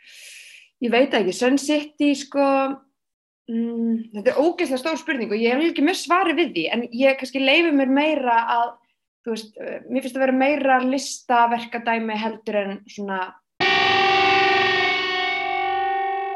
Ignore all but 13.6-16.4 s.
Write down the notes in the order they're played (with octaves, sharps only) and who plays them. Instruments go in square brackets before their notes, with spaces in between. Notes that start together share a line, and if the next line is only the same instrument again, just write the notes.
[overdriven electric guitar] F#4 G4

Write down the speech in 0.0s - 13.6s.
ég veit það ekki. Sun City, sko, mm, þetta er ógeðslega stór spurning og ég hef ekki mjög svari við því, en ég kannski leifi mér meira að, þú veist, mér finnst að vera meira listaverkadæmi heldur en svona